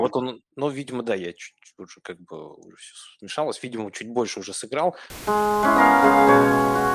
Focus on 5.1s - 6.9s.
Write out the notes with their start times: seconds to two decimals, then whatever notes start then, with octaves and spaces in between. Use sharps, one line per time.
5.27 G#3
5.63 G#3 C#4 E4
5.76 B3 A#4 F5
6.03 C#3 G#3 F5
6.27 B2 C#5
6.75 F#4